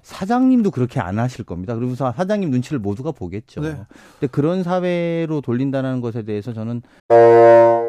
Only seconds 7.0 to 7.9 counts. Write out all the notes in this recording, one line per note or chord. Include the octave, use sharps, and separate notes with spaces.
A#2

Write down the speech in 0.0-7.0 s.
사장님도 그렇게 안 하실 겁니다. 그러면서 사장님 눈치를 모두가 보겠죠. 네. 근데 그런 사회로 돌린다는 것에 대해서 저는